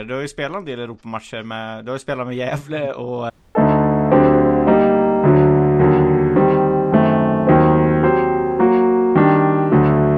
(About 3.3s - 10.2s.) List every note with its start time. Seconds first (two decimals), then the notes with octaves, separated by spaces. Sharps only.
3.55 D2 D3 A3 D#4 A4
4.11 D2 D3 F#3 C4 G4
4.67 G3 A#3 D#4
5.23 D2 D3 F#3
5.79 D#2 D3 F#3
6.36 D#3 G3 C4
6.92 F#2 D#3 A3 C4
7.47 D#2 D#3 F#3 C4
8.03 F#3 C4 G4 C5
8.59 F#3 A#3 F#4
9.15 D#3 G3 D4
9.72 D2 D3 F#3 A3